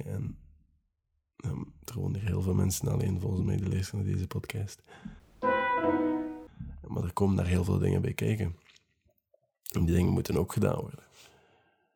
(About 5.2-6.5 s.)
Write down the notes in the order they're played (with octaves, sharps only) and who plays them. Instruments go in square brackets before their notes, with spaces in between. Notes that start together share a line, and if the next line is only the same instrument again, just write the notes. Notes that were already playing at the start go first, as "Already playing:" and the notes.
[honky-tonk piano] C4 [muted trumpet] B4
[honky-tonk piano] E4
B3 D#4